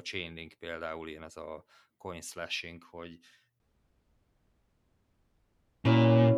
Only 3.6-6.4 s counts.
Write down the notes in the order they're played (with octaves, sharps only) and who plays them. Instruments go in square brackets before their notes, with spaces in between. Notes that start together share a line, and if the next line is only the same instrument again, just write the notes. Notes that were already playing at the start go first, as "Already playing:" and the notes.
[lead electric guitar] A#2 [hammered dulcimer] C#4 E4 F#4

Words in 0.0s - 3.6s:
A Chainlink például ilyen ez a coin slashing, hogy